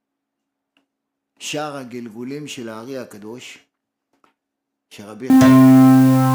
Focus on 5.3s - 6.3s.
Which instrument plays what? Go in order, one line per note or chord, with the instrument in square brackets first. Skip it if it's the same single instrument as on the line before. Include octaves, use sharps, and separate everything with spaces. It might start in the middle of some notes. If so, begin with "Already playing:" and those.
Already playing: [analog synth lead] C4
[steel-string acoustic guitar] C3